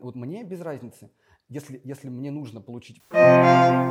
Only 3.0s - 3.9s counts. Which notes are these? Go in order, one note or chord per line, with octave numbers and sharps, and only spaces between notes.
C3 F3 D#5
F5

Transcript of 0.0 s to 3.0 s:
Вот мне без разницы. Если, если мне нужно получить...